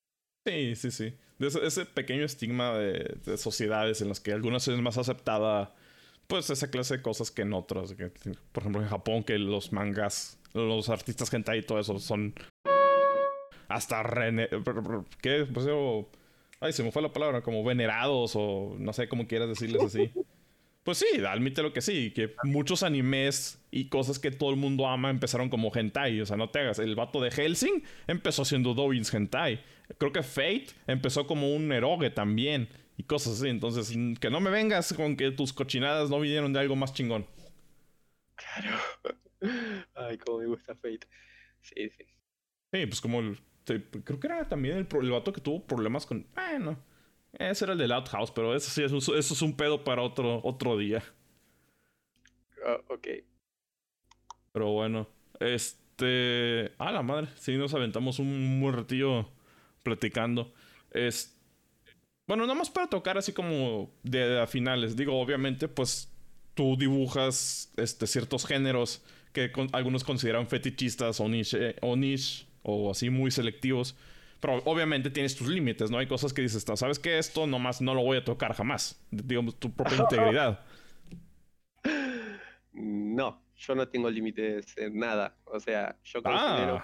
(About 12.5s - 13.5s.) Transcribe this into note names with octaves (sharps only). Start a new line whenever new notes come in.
C#5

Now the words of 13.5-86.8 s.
hasta rene ¿qué? Pues yo ay, se me fue la palabra, como venerados o no sé cómo quieras decirles así. Pues sí, admite lo que sí, que muchos animes y cosas que todo el mundo ama empezaron como hentai, o sea, no te hagas, el vato de Helsing empezó siendo Dobbins hentai. Creo que Fate empezó como un eroge también y cosas así. Entonces, que no me vengas con que tus cochinadas no vinieron de algo más chingón. Claro. Ay, cómo me gusta Fate. Sí, sí. Sí, pues como el, creo que era también el, el vato que tuvo problemas con. Bueno, ese era el de Outhouse, pero eso sí, eso, eso es un pedo para otro, otro día. Ah, ok. Pero bueno, este. Ah, la madre. Sí, nos aventamos un buen ratillo platicando. Es. Bueno, nada más para tocar así como de, a finales. Digo, obviamente, pues tú dibujas este, ciertos géneros que algunos consideran fetichistas o niche, o niche o así muy selectivos. Pero obviamente tienes tus límites, ¿no? Hay cosas que dices, ¿sabes qué? Esto nomás no lo voy a tocar jamás. Digamos, tu propia integridad. No, yo no tengo límites en nada. O sea, yo considero ah.